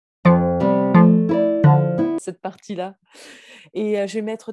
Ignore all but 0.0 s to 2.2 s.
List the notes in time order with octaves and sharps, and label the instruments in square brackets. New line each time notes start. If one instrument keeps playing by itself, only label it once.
[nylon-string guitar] F2 [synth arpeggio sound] F3
[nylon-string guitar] C3 G3 B3
[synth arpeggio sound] F3 [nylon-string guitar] A3
[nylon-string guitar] E4 B4 D5
[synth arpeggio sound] D3 [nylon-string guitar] F3
[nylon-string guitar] B3 E4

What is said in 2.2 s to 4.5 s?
cette partie-là. Et euh, je vais mettre